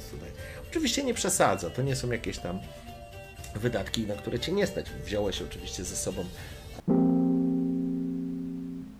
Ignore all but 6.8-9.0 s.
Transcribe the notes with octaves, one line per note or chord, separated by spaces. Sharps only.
F3 G#3 A#3 C4 G4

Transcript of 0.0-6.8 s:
tutaj. Oczywiście nie przesadza, to nie są jakieś tam wydatki, na które cię nie stać. Wziąłeś oczywiście ze sobą